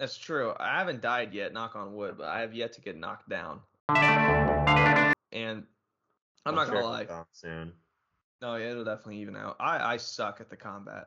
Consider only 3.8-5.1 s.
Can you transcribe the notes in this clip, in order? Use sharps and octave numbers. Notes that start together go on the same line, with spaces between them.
D3
E5
D5
A3
D2
D2
D3 F5
B4
A3 D4
D4